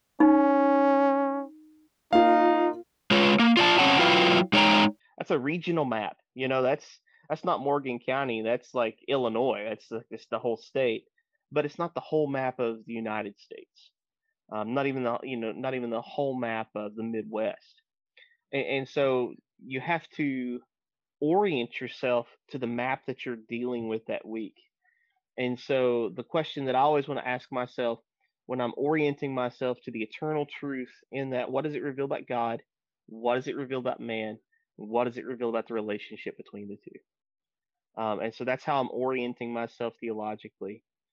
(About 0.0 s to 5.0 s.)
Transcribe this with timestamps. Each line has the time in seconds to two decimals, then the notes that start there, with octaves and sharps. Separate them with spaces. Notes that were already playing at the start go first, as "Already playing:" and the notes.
0.20 C#4 D#4
2.13 A#3 D#4 F4 F5
3.11 G#3 F4 B4 C#5
3.39 A#3
3.57 F4 D5 A5
3.78 C4 C#4 C#5 F#5 A5
3.99 F#3 E4 F4 B4 F5 G5
4.53 G#3 D#4 C#5 F#5 G5 A#5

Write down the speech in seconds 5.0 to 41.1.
that's a regional map. You know, that's that's not Morgan County. That's like Illinois. That's the, it's the whole state, but it's not the whole map of the United States. Um, not even the you know not even the whole map of the Midwest. And, and so you have to orient yourself to the map that you're dealing with that week. And so the question that I always want to ask myself when I'm orienting myself to the eternal truth in that what does it reveal about God? What does it reveal about man? What does it reveal about the relationship between the two? Um, and so that's how I'm orienting myself theologically